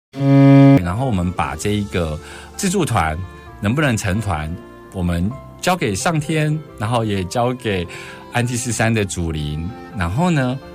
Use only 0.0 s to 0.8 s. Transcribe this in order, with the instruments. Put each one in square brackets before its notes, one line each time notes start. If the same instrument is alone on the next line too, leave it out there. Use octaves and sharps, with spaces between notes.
[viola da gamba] C#3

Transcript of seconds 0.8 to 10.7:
然后，我们把这一个自助团。能不能成团？我们交给上天，然后也交给安第斯山的祖灵，然后呢，